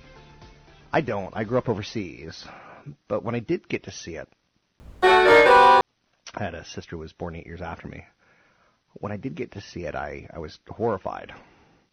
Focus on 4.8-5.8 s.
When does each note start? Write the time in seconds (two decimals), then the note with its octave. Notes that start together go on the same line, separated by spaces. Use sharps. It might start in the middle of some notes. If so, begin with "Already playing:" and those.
5.03 A3 F#4
5.25 D3 D#4 A#4 D5
5.44 B3 F#4 G4 B4 C5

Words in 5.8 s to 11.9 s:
I had a sister who was born eight years after me. When I did get to see it, I, I was horrified.